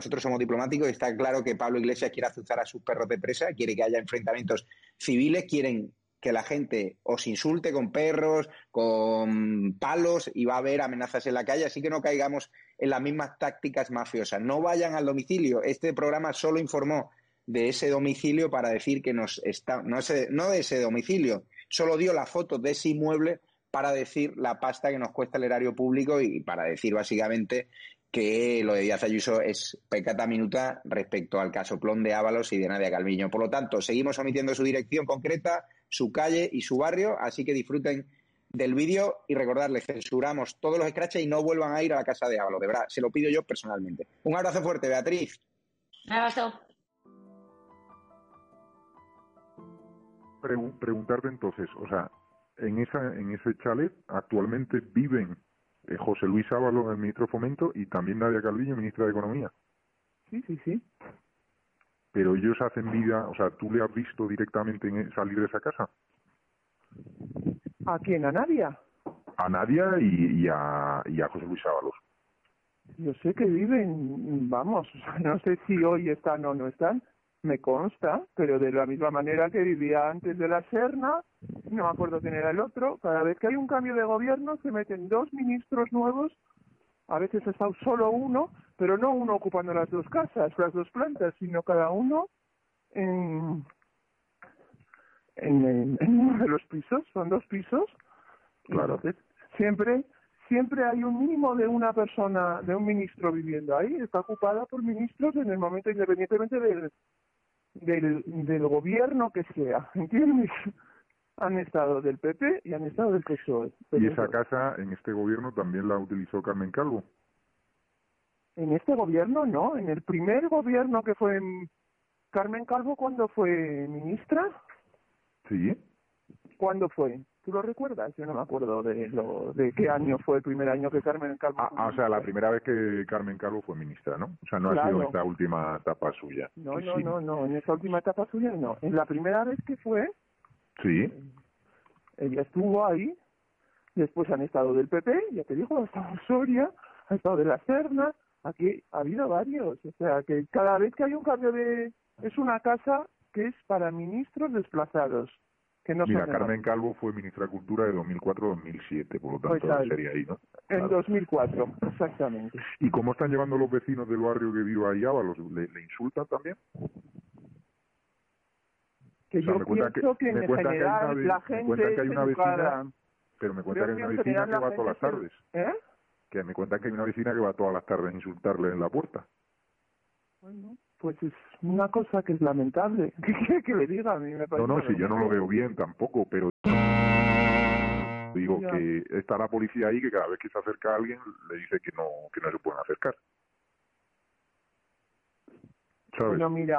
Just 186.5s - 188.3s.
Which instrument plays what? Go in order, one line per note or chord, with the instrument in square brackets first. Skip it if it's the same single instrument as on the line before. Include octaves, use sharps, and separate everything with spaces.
[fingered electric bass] A#1 G#3 [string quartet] A#2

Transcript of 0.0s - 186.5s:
nosotros somos diplomáticos y está claro que Pablo Iglesias quiere azuzar a sus perros de presa, quiere que haya enfrentamientos civiles, quieren que la gente os insulte con perros, con palos y va a haber amenazas en la calle, así que no caigamos en las mismas tácticas mafiosas. No vayan al domicilio. Este programa solo informó de ese domicilio para decir que nos está, no, ese, no de ese domicilio, solo dio la foto de ese inmueble para decir la pasta que nos cuesta el erario público y para decir básicamente que lo de Díaz Ayuso es pecata minuta respecto al caso Plón de Ábalos y de Nadia Calviño. Por lo tanto, seguimos omitiendo su dirección concreta, su calle y su barrio, así que disfruten del vídeo y recordarles, censuramos todos los scratches y no vuelvan a ir a la casa de Ábalos, de verdad, se lo pido yo personalmente. Un abrazo fuerte, Beatriz. Un abrazo. Preguntarte entonces, o sea, en esa en ese chalet actualmente viven eh, José Luis Ábalos, el ministro de Fomento, y también Nadia Calviño, ministra de Economía. Sí, sí, sí. Pero ellos hacen vida, o sea, ¿tú le has visto directamente en salir de esa casa? ¿A quién? ¿A Nadia? A Nadia y, y, a, y a José Luis Ábalos. Yo sé que viven, vamos, no sé si hoy están o no están, me consta, pero de la misma manera que vivía antes de la Serna, no me acuerdo quién era el otro, cada vez que hay un cambio de gobierno se meten dos ministros nuevos a veces ha estado solo uno, pero no uno ocupando las dos casas, las dos plantas, sino cada uno en, en, en uno de los pisos, son dos pisos. Claro. Entonces, siempre, siempre hay un mínimo de una persona, de un ministro viviendo ahí, está ocupada por ministros en el momento independientemente del, del, del gobierno que sea, ¿entiendes? Han estado del PP y han estado del PSOE. Y esa casa en este gobierno también la utilizó Carmen Calvo. En este gobierno no, en el primer gobierno que fue en- Carmen Calvo cuando fue ministra, Sí. ¿cuándo fue? ¿Tú lo recuerdas? Yo no me acuerdo de lo, de qué año fue el primer año que Carmen Calvo. Ah, o sea, la primera vez que Carmen Calvo fue ministra, ¿no? O sea, no ha Claro. sido esta última etapa suya. No, no, sí. no, no, en esa última etapa suya no. En la primera vez que fue, Sí. ella estuvo ahí, después han estado del PP, ya te digo, ha estado Soria, ha estado de la Serna, aquí ha habido varios, o sea que cada vez que hay un cambio de... es una casa que es para ministros desplazados, que no Mira, Carmen Calvo fue ministra de Cultura de 2004 a 2007, por lo tanto Pues sería ahí, ¿no? En 2004, exactamente. ¿Y cómo están llevando los vecinos del barrio que vive ahí Ábalos? ¿Le, le insultan también? Que O sea, yo me pienso que, me en que hay general una ve- la me gente cuentan que hay una educada. vecina, pero me cuentan Creo que hay que una en vecina que va todas las tardes. ¿Eh? Que me cuentan que hay una vecina que va todas las tardes a insultarle en la puerta. Bueno, pues es una cosa que es lamentable. ¿Qué quiere que le diga? A mí me No, parece no, si yo no lo veo bien tampoco, pero